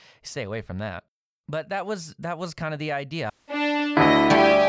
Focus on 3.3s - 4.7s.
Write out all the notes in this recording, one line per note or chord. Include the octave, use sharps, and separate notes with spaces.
D4
D2 D3 E4 D#5
G3 A3 G4 G#5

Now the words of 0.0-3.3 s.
stay away from that. But that was that was kind of the idea.